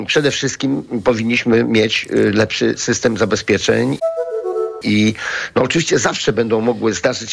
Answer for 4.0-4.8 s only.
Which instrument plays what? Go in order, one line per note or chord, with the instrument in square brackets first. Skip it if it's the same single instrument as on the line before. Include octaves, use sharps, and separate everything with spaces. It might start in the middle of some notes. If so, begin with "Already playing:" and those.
[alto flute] E5
B4
A4
F#4
A4